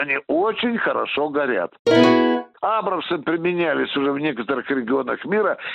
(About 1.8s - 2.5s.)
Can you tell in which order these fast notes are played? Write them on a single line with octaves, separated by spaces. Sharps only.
A#4 E4 B3 G#4 F#4